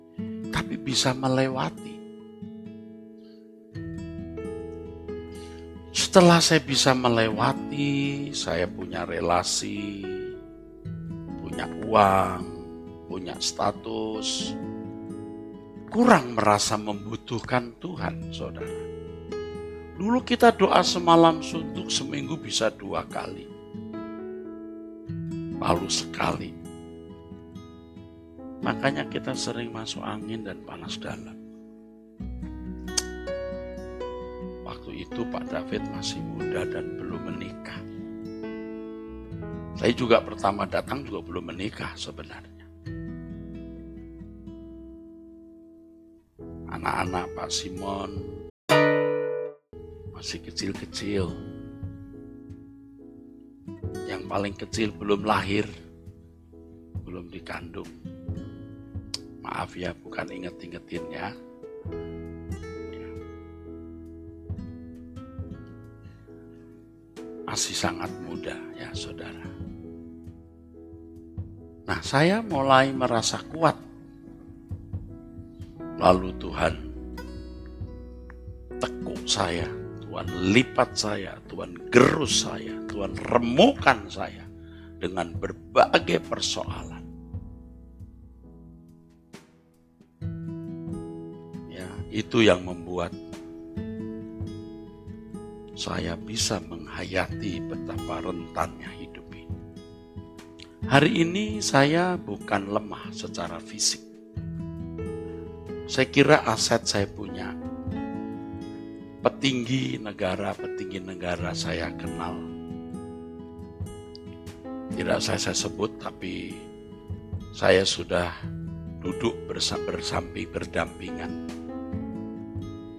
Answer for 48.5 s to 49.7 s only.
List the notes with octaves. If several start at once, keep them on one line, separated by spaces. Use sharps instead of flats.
D3 D4 B4 D#5 A#5